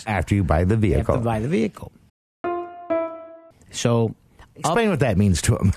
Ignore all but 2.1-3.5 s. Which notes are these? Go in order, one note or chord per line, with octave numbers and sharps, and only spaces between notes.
F4
E4